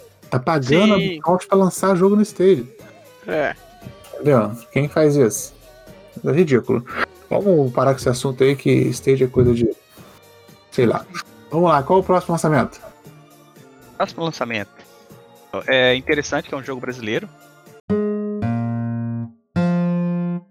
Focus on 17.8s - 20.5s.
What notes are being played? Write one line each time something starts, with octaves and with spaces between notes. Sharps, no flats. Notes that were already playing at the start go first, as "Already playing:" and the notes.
G#3
A#2
F3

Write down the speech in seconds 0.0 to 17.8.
Tá pagando a Sim. Ubisoft pra lançar jogo no Stadia. É. Entendeu? Quem faz isso? É ridículo. Vamos parar com esse assunto aí que Stage é coisa de. Sei lá. Vamos lá, qual o próximo lançamento? Próximo lançamento. É interessante que é um jogo brasileiro.